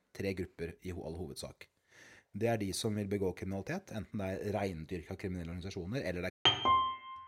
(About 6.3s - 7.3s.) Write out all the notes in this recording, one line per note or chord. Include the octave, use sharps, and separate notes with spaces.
G7
C6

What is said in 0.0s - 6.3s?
tre, grupper i all hovedsak. Det er de som vil begå kriminalitet, enten det er reindyrka kriminelle organisasjoner, eller det